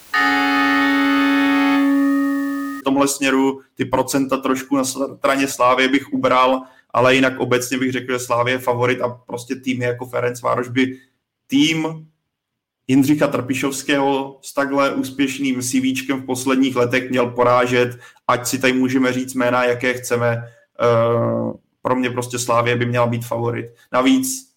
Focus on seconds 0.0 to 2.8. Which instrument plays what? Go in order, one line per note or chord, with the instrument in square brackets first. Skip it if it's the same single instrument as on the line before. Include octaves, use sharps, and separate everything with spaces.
[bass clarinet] C#4 [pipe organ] G#4 A4 F#5 [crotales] D#6 A6 A#6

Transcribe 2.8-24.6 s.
tomhle směru ty procenta trošku na straně Slávě bych ubral, ale jinak obecně bych řekl, že Slávě je favorit a prostě týmy jako Ferenc Vároš by tým Jindřicha Trpišovského s takhle úspěšným CVčkem v posledních letech měl porážet, ať si tady můžeme říct jména, jaké chceme. Uh, pro mě prostě Slávě by měla být favorit. Navíc